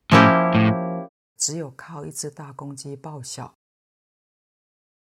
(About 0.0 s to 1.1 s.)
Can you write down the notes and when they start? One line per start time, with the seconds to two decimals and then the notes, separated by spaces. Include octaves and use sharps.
0.11 A2 F3 A#3 C#4 E4 G4
0.55 A2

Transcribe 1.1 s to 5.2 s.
只有靠一只大公鸡报晓。